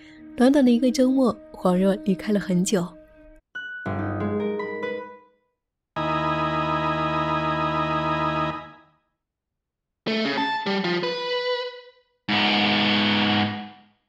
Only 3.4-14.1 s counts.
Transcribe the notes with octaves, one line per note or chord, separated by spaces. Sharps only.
F#6
G1
D#4
G#3
A#4
B5
B4
D#2 E4 D#5 G#5 A#5 B5
A3
C#3
A5
G3
F3
B4
G#2 B3